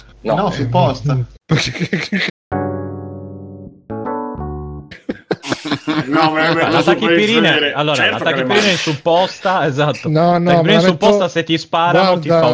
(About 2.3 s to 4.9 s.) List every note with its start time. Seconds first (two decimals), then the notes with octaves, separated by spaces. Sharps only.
2.52 G2 C#3 F#3 C#5 F#5 G#5
3.90 A2 C#4
4.05 B3 D4 A4 B4 C#5
4.38 D2 F#4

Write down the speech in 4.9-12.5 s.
No, me la metto La il tachipirina, allora, Certo la tachipirina è supposta, esatto. No, no, la me tachipirina la è supposta metto- se ti sparano ti Guarda, fa